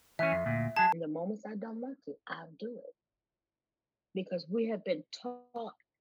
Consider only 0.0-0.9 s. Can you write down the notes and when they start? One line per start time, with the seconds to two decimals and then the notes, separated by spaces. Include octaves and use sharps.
0.19 E3 C#4 E5
0.32 F2
0.46 D2 A#2
0.76 F#3 G#4 A5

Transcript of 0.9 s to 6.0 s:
In the moments I don't want to, I'll do it. Because we have been taught,